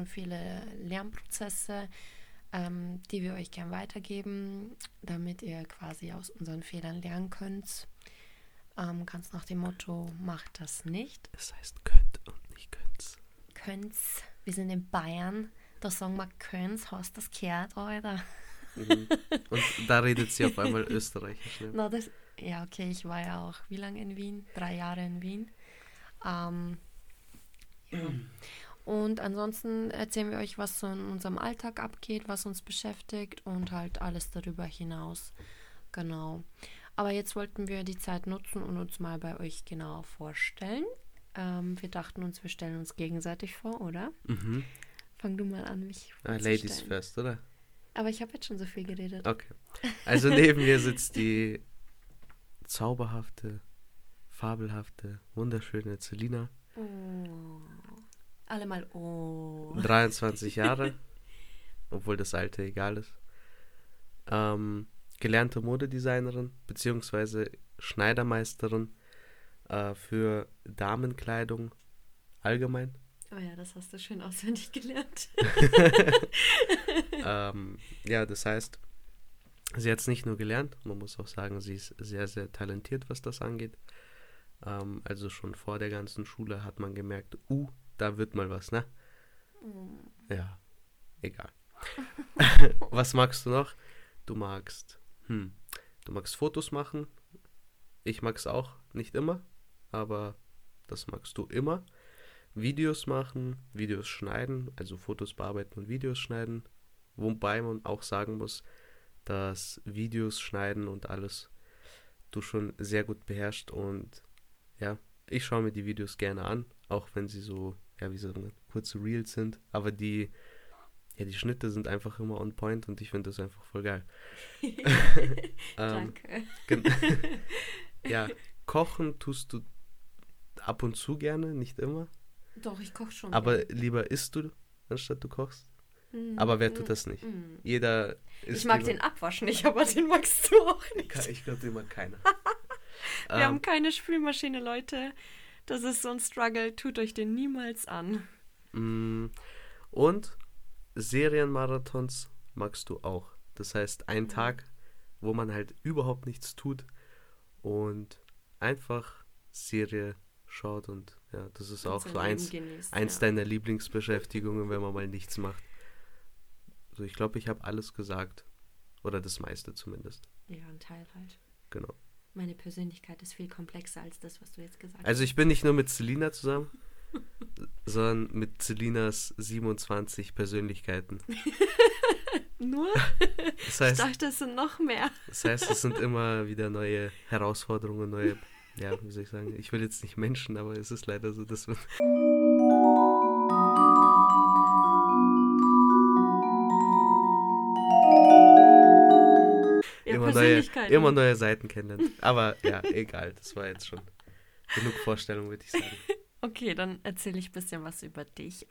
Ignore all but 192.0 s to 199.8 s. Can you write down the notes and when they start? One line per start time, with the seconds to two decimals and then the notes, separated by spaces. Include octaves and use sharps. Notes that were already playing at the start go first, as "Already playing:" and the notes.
Already playing: B3 D5
192.16 D#4
192.43 B3
192.59 F#5
192.70 F#4 G#5
192.84 A#5
192.96 F#4 B5
193.22 A#3
193.49 F#3 D#6
193.76 D4 D6
193.96 B5
194.02 F#3 D6
194.29 D4 B5
194.56 F#3 D6
194.67 B5
194.78 D6
194.83 F4
195.09 B3
195.37 D4
195.59 D6
195.62 B3 B5
195.90 F#4
196.17 F#3
196.43 A#3
196.70 F#3 A#5
196.81 B5
196.93 F4 A#5
197.24 F#3
197.50 A#3
197.76 F#3 F#5
197.91 F5
198.03 D#4 D#5
198.12 D5
198.17 D#5
198.25 F#5
198.30 F#4 F5
198.57 A#3 G#4
198.83 F#3 F#4
199.10 D4 G#4
199.36 G#3 G#4
199.63 D#4 G#4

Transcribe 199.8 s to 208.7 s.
Ja, immer, neue, immer neue Seiten kennenlernt. Aber ja, egal, das war jetzt schon genug Vorstellung, würde ich sagen. Okay, dann erzähle ich ein bisschen was über dich,